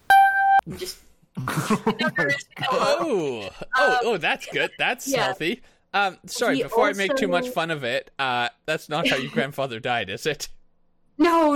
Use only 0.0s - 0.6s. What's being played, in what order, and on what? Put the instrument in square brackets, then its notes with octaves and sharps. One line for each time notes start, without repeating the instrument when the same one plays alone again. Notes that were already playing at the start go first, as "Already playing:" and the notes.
[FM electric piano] G5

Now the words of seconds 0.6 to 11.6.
and just under his pillow. Oh, oh, oh, that's good. That's yeah. healthy. Um, sorry, He before I make too much fun of it, uh, that's not how your grandfather died, is it? No